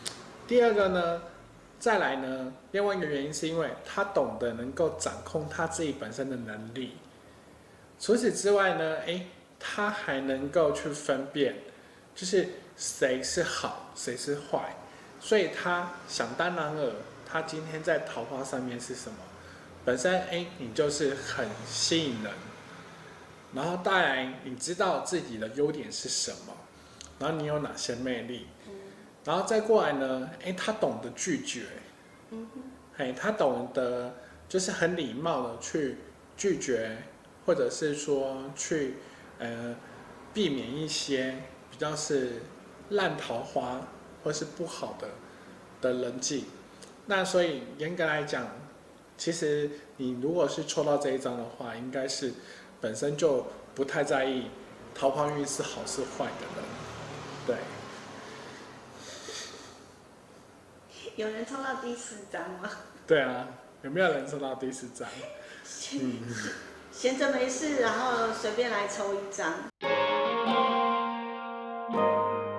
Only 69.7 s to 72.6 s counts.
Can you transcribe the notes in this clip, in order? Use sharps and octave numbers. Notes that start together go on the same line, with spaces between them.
G#4 C5 C#5 A#5 C#6
A#3
A#3 C5 F5 G5
G#2 A#4 C5 D#5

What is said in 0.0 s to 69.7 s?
第二个呢，再来呢，另外一个原因是因为他懂得能够掌控他自己本身的能力。除此之外呢，诶，他还能够去分辨，就是。谁是好，谁是坏，所以他想当然尔，他今天在桃花上面是什么？本身哎，你就是很吸引人，然后当然你知道自己的优点是什么，然后你有哪些魅力，然后再过来呢？哎，他懂得拒绝，嗯哼，哎，他懂得就是很礼貌的去拒绝，或者是说去呃避免一些比较是。烂桃花或是不好的的人际，那所以严格来讲，其实你如果是抽到这一张的话，应该是本身就不太在意桃花运是好是坏的人，对。有人抽到第四张吗？对啊，有没有人抽到第四张？嗯，闲着没事，然后随便来抽一张。